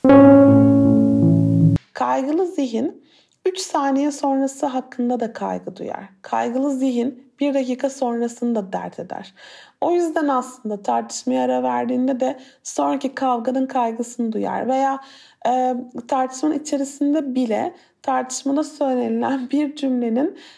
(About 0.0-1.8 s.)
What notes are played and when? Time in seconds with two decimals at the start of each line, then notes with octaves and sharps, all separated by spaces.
0.05 C4
0.09 A2 C#4
0.48 A2
0.85 A2
1.22 E3
1.60 D#3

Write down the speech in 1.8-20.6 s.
Kaygılı zihin 3 saniye sonrası hakkında da kaygı duyar. Kaygılı zihin bir dakika sonrasını da dert eder. O yüzden aslında tartışmaya ara verdiğinde de sonraki kavganın kaygısını duyar veya e, tartışmanın içerisinde bile tartışmada söylenilen bir cümlenin